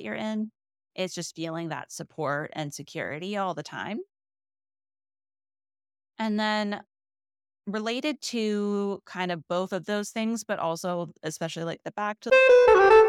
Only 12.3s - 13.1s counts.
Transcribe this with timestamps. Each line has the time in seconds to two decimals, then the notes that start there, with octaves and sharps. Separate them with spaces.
12.32 C5
12.49 B4
12.68 A4
12.74 F#4
12.79 G4
12.90 A4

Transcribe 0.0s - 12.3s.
you're in, it's just feeling that support and security all the time. And then related to kind of both of those things, but also especially like the back to